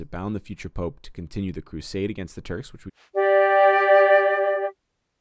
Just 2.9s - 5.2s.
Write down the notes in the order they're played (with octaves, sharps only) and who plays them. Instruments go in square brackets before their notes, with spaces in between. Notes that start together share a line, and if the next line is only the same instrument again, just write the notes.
[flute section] G4 D5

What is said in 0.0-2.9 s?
It bound the future Pope to continue the crusade against the Turks, which we